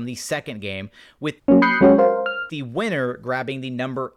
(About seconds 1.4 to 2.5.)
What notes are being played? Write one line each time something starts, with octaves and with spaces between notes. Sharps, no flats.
F#3 A#3 C#4
B5 D#6 F#6 G6 C7 C#7
F#3 G#3 C#4 F#4 G4 C#5
A#4 C5 F5
F6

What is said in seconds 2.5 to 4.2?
the winner grabbing the number